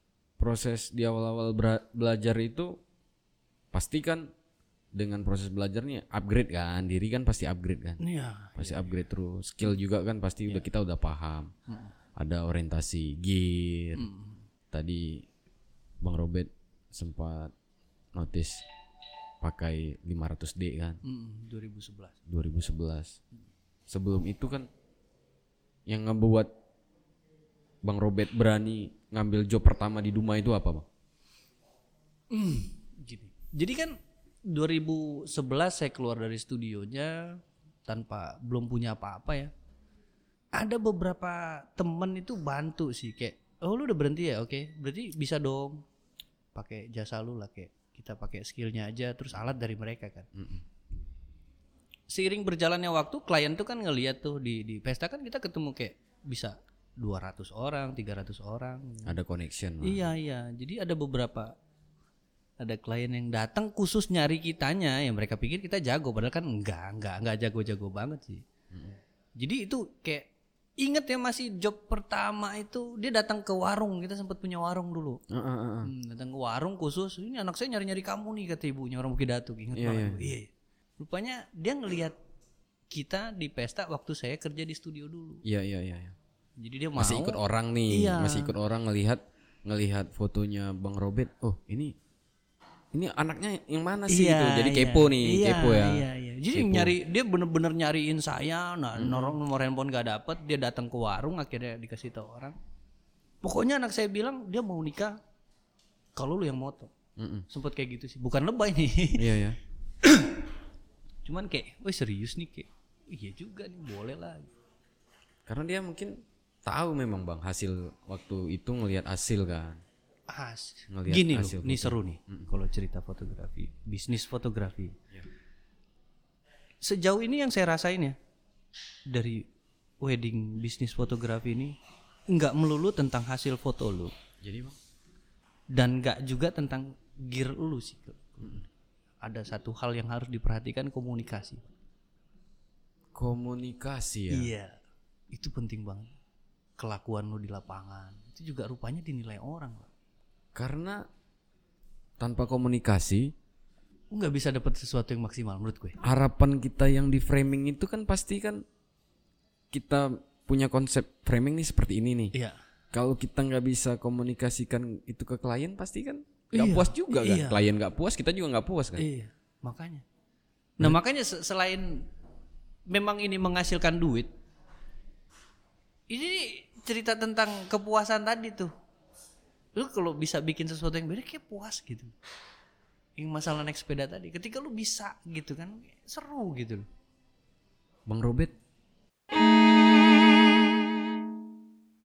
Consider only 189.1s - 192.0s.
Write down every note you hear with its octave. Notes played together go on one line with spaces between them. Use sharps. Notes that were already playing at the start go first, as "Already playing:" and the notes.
A3 D#4 G#4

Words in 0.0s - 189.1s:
proses di awal-awal belajar itu pasti kan dengan proses belajarnya upgrade kan. Diri kan pasti upgrade kan. Iya. pasti upgrade terus. Skill juga kan pasti udah kita udah paham. Ada orientasi gear. Tadi bang Robert sempat notice pakai 500D kan? Hmm, 2011. 2011 sebelum itu kan yang ngebuat bang Robert berani ngambil job pertama di Duma itu apa bang Gini. Jadi kan 2011 saya keluar dari studionya tanpa belum punya apa-apa ya. Ada beberapa temen itu bantu sih kayak oh lu udah berhenti ya oke berarti bisa dong pakai jasa lu lah kayak kita pakai skillnya aja terus alat dari mereka kan seiring berjalannya waktu klien tuh kan ngeliat tuh di di pesta kan kita ketemu kayak bisa 200 orang 300 orang Ada connection. lah. Iya iya. Jadi ada beberapa ada klien yang datang khusus nyari kitanya yang mereka pikir kita jago padahal kan enggak enggak enggak jago-jago banget sih. Jadi itu kayak inget ya masih job pertama itu dia datang ke warung kita sempat punya warung dulu. Heeh, heeh, heeh. Hmm, datang ke warung khusus ini anak saya nyari-nyari kamu nih kata ibunya orang Bukit Datuk inget Iya, banget. Iya. Rupanya dia ngelihat kita di pesta waktu saya kerja di studio dulu. Iya, iya, iya. iya. Jadi dia mau Masih ikut orang nih, Iya. masih ikut orang ngelihat ngelihat fotonya Bang Robert. Oh, ini ini anaknya yang mana sih Iya, itu? Jadi iya. kepo nih, Iya, kepo ya. Iya, iya. Jadi nyari dia bener-bener nyariin saya, nah nomor nomor handphone gak dapet, dia datang ke warung akhirnya dikasih tahu orang. Pokoknya anak saya bilang dia mau nikah kalau lu yang moto. Mm-mm. Sempet kayak gitu sih. Bukan lebay nih. Iya, ya. Cuman kayak, wah serius nih kayak. Iya juga nih, boleh lah. Karena dia mungkin tahu memang Bang hasil waktu itu ngelihat hasil kan. As. Ngelihat Gini loh, hasil ini seru nih kalau cerita fotografi, bisnis fotografi. Iya. Sejauh ini yang saya rasain ya dari wedding bisnis fotografi ini nggak melulu tentang hasil foto lu Jadi Bang dan nggak juga tentang gear lu sih. Ada satu hal yang harus diperhatikan komunikasi. komunikasi ya. Iya, itu penting banget. Kelakuan lu di lapangan itu juga rupanya dinilai orang. Karena tanpa komunikasi, nggak bisa dapat sesuatu yang maksimal menurut gue. harapan kita yang di framing itu kan pasti kan kita punya konsep framing nih seperti ini nih. Iya. Kalau kita nggak bisa komunikasikan itu ke klien pasti kan nggak Iya, puas juga kan. iya. Klien nggak puas, kita juga nggak puas kan. Iya, makanya. Nah, makanya se- selain memang ini menghasilkan duit, ini cerita tentang kepuasan tadi tuh. Lu kalau bisa bikin sesuatu yang beda kayak puas gitu. Yang masalah naik sepeda tadi, ketika lu bisa gitu kan, seru gitu loh. Bang Robert,